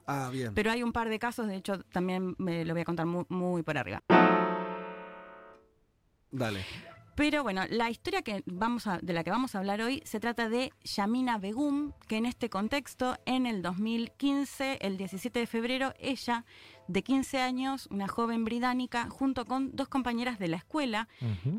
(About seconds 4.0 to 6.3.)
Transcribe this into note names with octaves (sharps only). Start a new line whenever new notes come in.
F3 F#3 A3 D#4 A4 F#5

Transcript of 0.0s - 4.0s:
Ah, bien. Pero hay un par de casos, de hecho, también me lo voy a contar muy, muy por arriba.